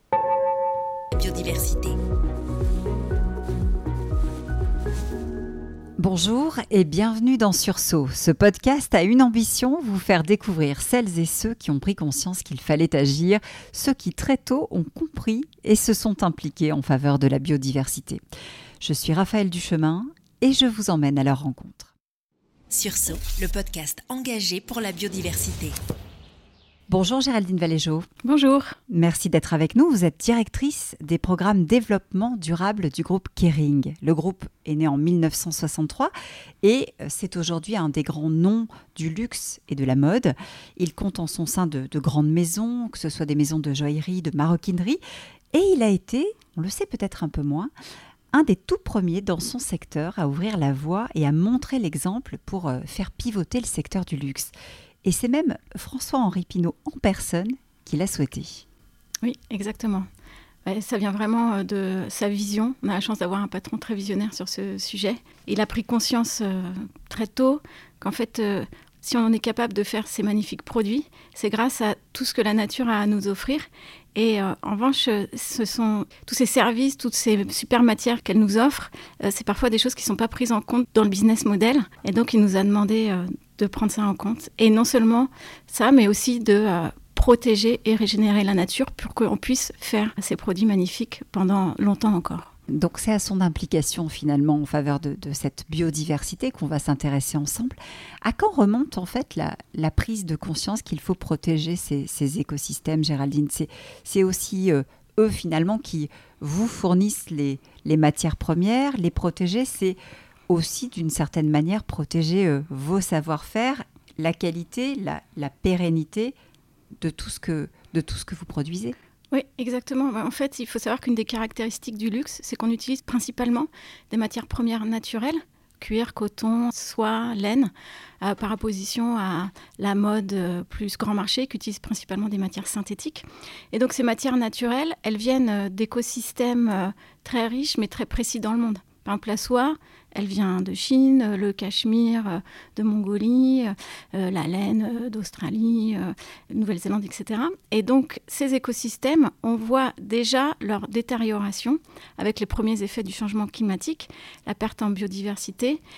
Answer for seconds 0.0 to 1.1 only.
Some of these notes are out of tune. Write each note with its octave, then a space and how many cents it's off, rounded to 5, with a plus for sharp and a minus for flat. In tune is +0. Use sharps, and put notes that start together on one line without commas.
C#5 -45 A5 +0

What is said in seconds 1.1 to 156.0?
biodiversité. Bonjour et bienvenue dans Sursaut. Ce podcast a une ambition, vous faire découvrir celles et ceux qui ont pris conscience qu'il fallait agir, ceux qui très tôt ont compris et se sont impliqués en faveur de la biodiversité. Je suis Raphaël Duchemin et je vous emmène à leur rencontre. Sursaut, le podcast engagé pour la biodiversité. Bonjour Géraldine Valéjo. Bonjour. Merci d'être avec nous. Vous êtes directrice des programmes développement durable du groupe Kering. Le groupe est né en 1963 et euh, c'est aujourd'hui un des grands noms du luxe et de la mode. Il compte en son sein de, de grandes maisons, que ce soit des maisons de joaillerie, de maroquinerie. Et il a été, on le sait peut-être un peu moins, un des tout premiers dans son secteur à ouvrir la voie et à montrer l'exemple pour euh, faire pivoter le secteur du luxe. Et c'est même François-Henri Pinault en personne qui l'a souhaité. Oui, exactement. Ça vient vraiment euh, de sa vision. On a la chance d'avoir un patron très visionnaire sur ce sujet. Il a pris conscience euh, très tôt qu'en fait, si on est capable de faire ces magnifiques produits, c'est grâce à tout ce que la nature a à nous offrir. Et en revanche, ce sont tous ces services, toutes ces super matières qu'elle nous offre, c'est parfois des choses qui ne sont pas prises en compte dans le business model. Et donc, il nous a demandé de prendre ça en compte. Et non seulement ça, mais aussi de euh, protéger et régénérer la nature pour qu'on puisse faire ces produits magnifiques pendant longtemps encore. Donc c'est à son implication finalement en faveur de, cette biodiversité qu'on va s'intéresser ensemble. À quand remonte en fait la, prise de conscience qu'il faut protéger ces, écosystèmes, Géraldine? C'est aussi euh, eux finalement qui vous fournissent les, matières premières, les protéger, c'est aussi d'une certaine manière protéger euh, vos savoir-faire, la qualité, la, pérennité de tout, ce que, de tout ce que vous produisez. Oui, exactement. En fait, il faut savoir qu'une des caractéristiques du luxe, c'est qu'on utilise principalement des matières premières naturelles, cuir, coton, soie, laine, euh, par opposition à la mode euh, plus grand marché qui utilise principalement des matières synthétiques. Et donc ces matières naturelles, elles viennent d'écosystèmes très riches mais très précis dans le monde. Exemple, la soie, elle vient de Chine, le cachemire euh, de Mongolie, euh, la laine euh, d'Australie, Nouvelle-Zélande, etc. Et donc, ces écosystèmes, on voit déjà leur détérioration avec les premiers effets du changement climatique, la perte en biodiversité